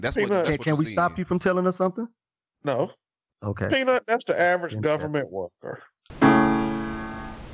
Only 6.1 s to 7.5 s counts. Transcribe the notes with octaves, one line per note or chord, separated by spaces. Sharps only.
A2 C#3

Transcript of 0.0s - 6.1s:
That's what. That's can, what can we stop you from telling us something? No. Okay. Peanut. That's the average government worker.